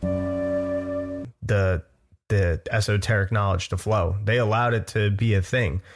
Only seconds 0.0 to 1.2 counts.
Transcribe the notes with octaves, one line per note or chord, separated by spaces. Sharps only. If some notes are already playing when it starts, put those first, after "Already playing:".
F#2 D5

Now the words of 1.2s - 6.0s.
the the esoteric knowledge to flow. They allowed it to be a thing.